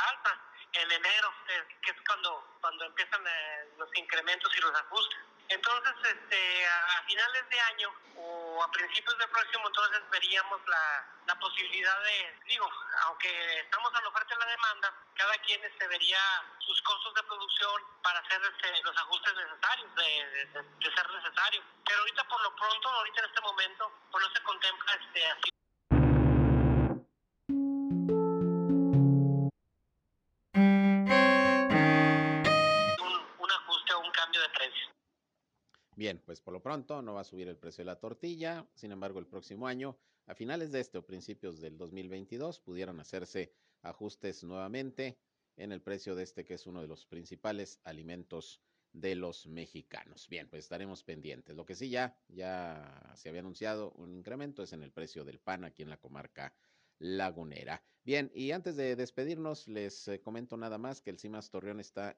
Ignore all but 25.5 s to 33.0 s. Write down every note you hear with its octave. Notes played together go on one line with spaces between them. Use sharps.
C#2 B2 D3
C#4
F3
A4
F3
C#4
C#3
G3
C4 C#5
D#3 C#4
D#5